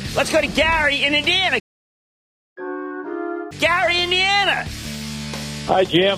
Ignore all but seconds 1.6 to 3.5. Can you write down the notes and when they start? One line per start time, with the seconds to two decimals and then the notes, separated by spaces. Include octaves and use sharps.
2.57 D4 F#4 C5 G#6
3.04 D#4 F4 G4 G#4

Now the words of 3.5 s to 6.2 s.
Gary, Indiana. Hi, Jim.